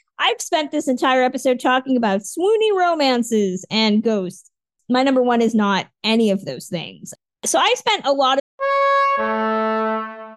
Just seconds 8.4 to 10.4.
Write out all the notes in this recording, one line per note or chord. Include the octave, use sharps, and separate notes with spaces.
C#5
A3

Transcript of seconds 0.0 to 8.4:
I've spent this entire episode talking about swoony romances and ghosts. My number one is not any of those things. So I spent a lot